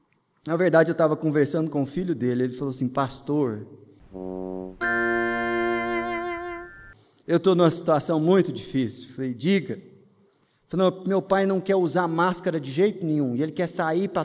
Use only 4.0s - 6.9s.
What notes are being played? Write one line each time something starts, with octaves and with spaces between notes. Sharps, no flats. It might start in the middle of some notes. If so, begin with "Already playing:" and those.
F#2
A#2 F4 F6 G6 A6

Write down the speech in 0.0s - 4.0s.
na verdade, eu estava conversando com o filho dele, ele falou assim: Pastor,